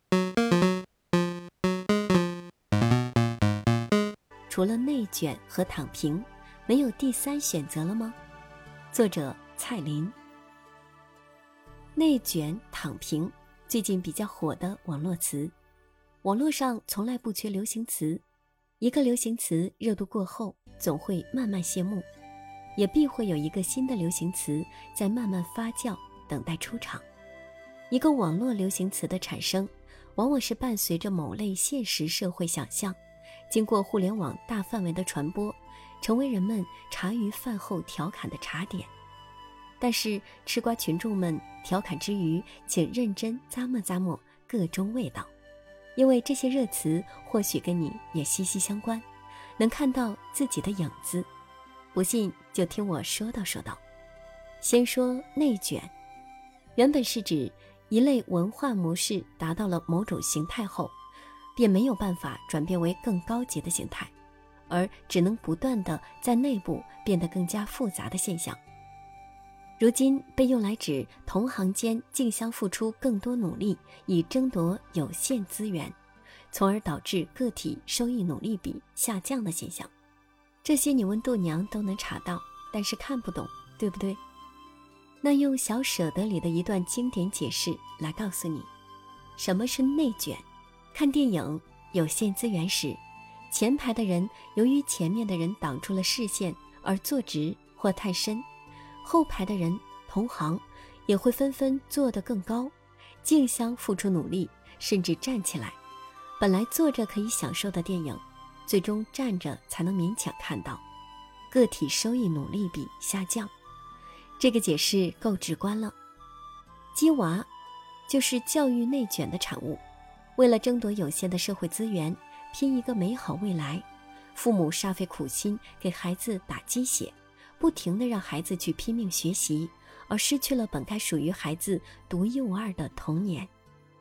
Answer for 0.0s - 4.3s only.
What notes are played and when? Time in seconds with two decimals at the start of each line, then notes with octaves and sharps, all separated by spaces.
0.12 F#3
0.37 A#3
0.51 F3
0.62 F#3
1.13 F3
1.64 F#3
1.89 G#3
2.10 F#3
2.14 F3
2.72 G#2
2.82 A#2
2.91 B2
3.16 A#2
3.42 G#2
3.67 A#2
3.92 G#3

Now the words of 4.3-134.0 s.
除了内卷和躺平，没有第三选择了吗？作者蔡林。内卷、躺平，最近比较火的网络词。网络上从来不缺流行词，一个流行词热度过后，总会慢慢谢幕，也必会有一个新的流行词在慢慢发酵，等待出场。一个网络流行词的产生，往往是伴随着某类现实社会想象，经过互联网大范围的传播，成为人们茶余饭后调侃的茶点。但是吃瓜群众们调侃之余，请认真咂摸咂摸各中味道。因为这些热词或许跟你也息息相关，能看到自己的影子。不信就听我说道说道。先说内卷，原本是指一类文化模式达到了某种形态后，便没有办法转变为更高级的形态，而只能不断的在内部变得更加复杂的现象。如今被用来指同行间竞相付出更多努力，以争夺有限资源，从而导致个体收益努力比下降的现象。这些你问度娘都能查到，但是看不懂，对不对？那用《小舍得》里的一段经典解释来告诉你，什么是内卷。看电影有限资源时，前排的人由于前面的人挡住了视线而坐直或太深。后排的人同行也会纷纷坐得更高，竞相付出努力，甚至站起来。本来坐着可以享受的电影，最终站着才能勉强看到。个体收益努力比下降，这个解释够直观了。鸡娃就是教育内卷的产物。为了争夺有限的社会资源，拼一个美好未来，父母煞费苦心给孩子打鸡血。不停地让孩子去拼命学习，而失去了本该属于孩子独一无二的童年。